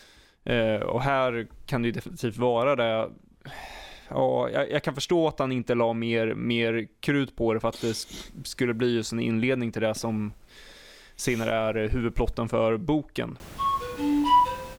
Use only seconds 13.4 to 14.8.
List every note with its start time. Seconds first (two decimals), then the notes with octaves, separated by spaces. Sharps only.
13.58 C#6
13.80 B4
13.97 D4
14.25 B5
14.45 C5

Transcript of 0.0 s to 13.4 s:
Eh, och här kan det ju definitivt vara det. Ja, jag, jag, kan förstå att han inte la mer, mer krut på det för att det skulle bli just en inledning till det som senare är huvudplotten för boken.